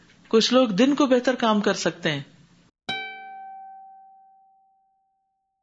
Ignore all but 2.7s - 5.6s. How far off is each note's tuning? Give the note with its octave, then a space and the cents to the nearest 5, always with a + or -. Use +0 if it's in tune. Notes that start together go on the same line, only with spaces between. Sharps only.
G5 -25